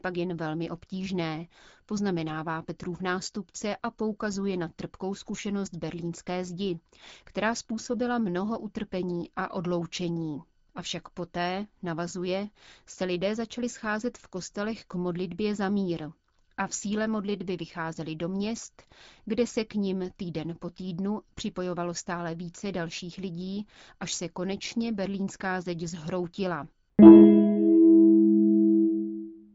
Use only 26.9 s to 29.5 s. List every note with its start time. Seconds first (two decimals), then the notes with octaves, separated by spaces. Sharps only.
26.99 G#3 E4